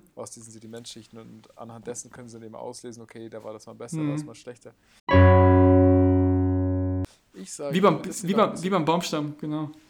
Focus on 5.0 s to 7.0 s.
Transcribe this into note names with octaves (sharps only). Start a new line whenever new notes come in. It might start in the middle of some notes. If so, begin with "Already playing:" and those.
F#2 C#5 B5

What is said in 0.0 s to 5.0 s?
aus diesen Sedimentschichten und anhand dessen können sie dann eben auslesen, okay, da war das mal besser, Mhm. da war es mal schlechter.